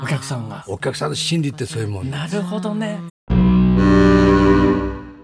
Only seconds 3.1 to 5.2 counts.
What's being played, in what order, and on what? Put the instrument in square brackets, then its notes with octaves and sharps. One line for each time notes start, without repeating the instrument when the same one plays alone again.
[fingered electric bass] B1 F#3
[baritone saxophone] G2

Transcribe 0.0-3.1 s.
あ、お客さんが。お客さんの心理ってそういうもんなるほどね。